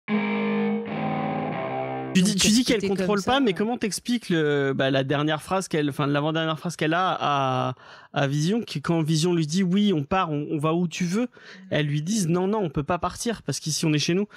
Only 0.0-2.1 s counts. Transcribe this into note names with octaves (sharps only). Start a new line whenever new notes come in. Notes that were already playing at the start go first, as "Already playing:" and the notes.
G#3 A#4
G2 D#3
C2